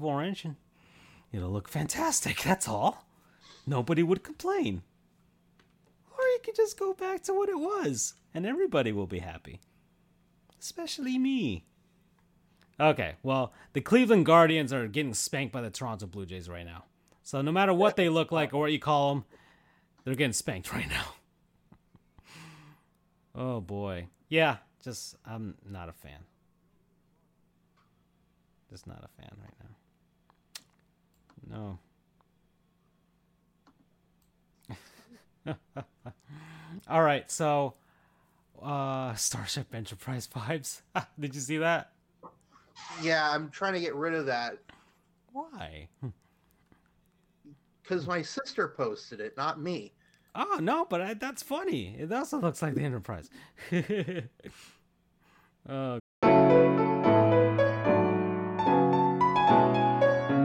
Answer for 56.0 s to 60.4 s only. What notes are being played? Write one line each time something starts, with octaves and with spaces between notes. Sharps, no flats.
C#3 F#3 A3 C#4 E4 A4
B4
A4
A2 G#3 B3 E4 A4
B4
C#5
G#2 F#3 A3 D4 D5
A5
C#3 F#3 B3 G#5
A5
B5
G#5
B2 G#3 C#4 E4 A5
G#5
C#5
C#3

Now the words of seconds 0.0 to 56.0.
orange, and it'll look fantastic. That's all. Nobody would complain. Or you could just go back to what it was, and everybody will be happy. Especially me. Okay, well, the Cleveland Guardians are getting spanked by the Toronto Blue Jays right now. So no matter what they look like or what you call them, they're getting spanked right now. oh boy. Yeah, just I'm not a fan. Just not a fan right now. No. All right, so uh Starship Enterprise vibes. Did you see that? Yeah, I'm trying to get rid of that Why? because my sister posted it, not me. Oh no, but I, that's funny. It also looks like the Enterprise. oh